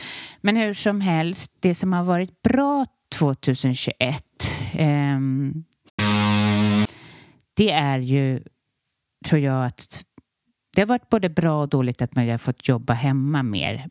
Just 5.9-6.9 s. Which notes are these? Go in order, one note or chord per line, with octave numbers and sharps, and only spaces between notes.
G#2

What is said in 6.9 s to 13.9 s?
det är ju, tror jag, att det har varit både bra och dåligt att man har fått jobba hemma mer.